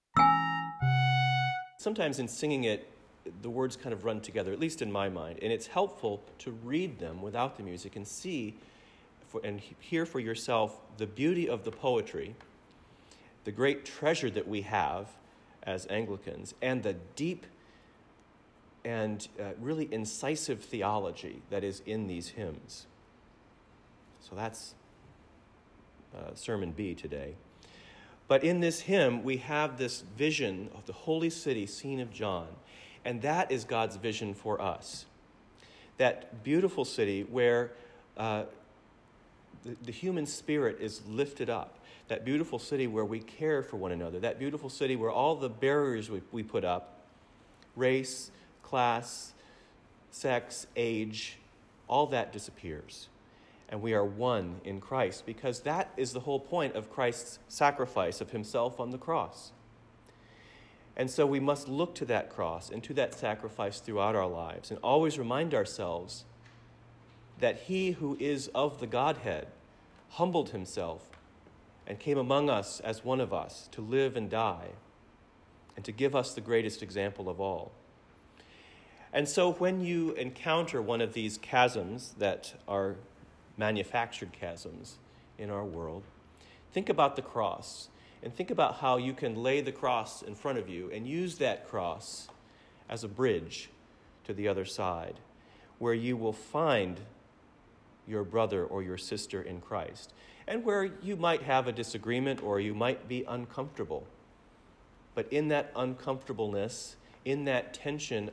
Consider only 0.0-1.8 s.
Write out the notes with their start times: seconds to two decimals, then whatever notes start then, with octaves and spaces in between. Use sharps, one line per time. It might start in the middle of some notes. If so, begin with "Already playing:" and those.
0.17 E3 C#4 G#5 A#5 E6
0.82 C3 F#5